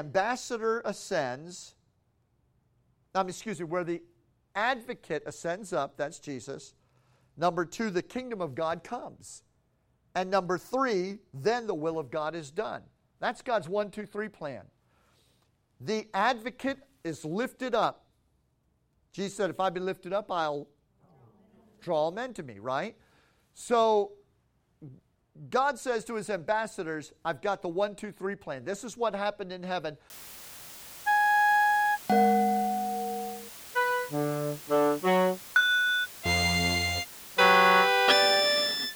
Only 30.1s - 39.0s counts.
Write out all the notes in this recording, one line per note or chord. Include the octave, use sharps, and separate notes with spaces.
G#5
G#3 A#4 F#5
B4
D3
D3
F#3
F#6
F2 F5 C7
F#3 G4 B4
D5 A6